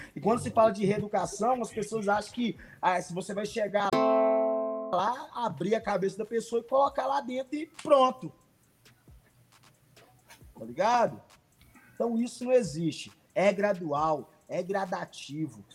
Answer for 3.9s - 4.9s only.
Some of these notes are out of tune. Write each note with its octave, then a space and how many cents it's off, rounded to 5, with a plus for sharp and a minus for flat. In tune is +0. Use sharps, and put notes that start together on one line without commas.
A3 +0 C4 +0